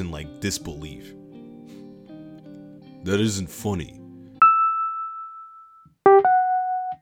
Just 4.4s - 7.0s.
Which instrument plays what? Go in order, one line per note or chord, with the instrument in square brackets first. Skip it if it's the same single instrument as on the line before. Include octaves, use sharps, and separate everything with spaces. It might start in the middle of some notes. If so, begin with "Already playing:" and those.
[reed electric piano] E6
G4
F#5